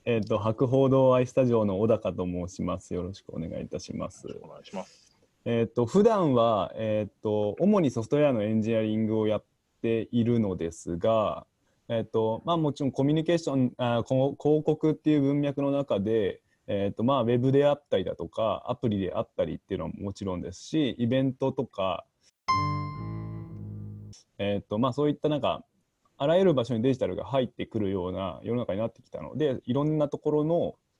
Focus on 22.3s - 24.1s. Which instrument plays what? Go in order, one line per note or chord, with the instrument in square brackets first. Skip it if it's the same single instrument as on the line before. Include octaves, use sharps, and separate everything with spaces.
[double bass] G2 D3 [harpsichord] C6
[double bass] A1 E3
G#1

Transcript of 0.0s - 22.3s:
えっ、ー、と、博報堂アイスタジオの小高と申します。よろしくお願いいたします。お願いします。えっ、と、普段は、えっ、と、主にソフトウェアのエンジニアリングをやっているのですが、えっ、と、まあもちろんコミュニケーション、あ広告っていう文脈の中で、えーとまあ、ウェブであったりだとかアプリであったりっていうのはもちろんですしイベントとか、